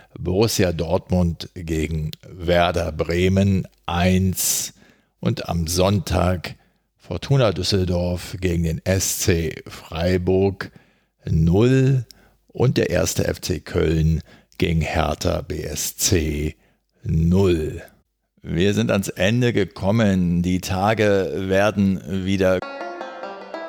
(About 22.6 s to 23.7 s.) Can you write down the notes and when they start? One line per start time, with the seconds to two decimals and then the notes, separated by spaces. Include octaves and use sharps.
22.62 C#4
22.81 F4
23.01 C4
23.23 G3
23.41 B4
23.54 E4